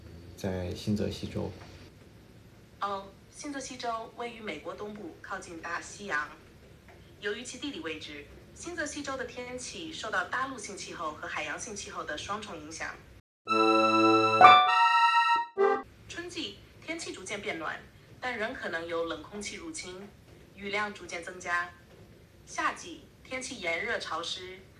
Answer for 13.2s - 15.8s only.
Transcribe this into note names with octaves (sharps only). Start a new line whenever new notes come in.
A2 E6
F#5 D6
A#5 E6
A3 C4 G4